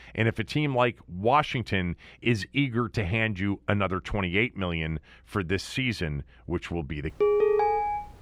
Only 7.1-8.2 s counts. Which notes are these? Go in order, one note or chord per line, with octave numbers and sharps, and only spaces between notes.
G#4
A4
G#5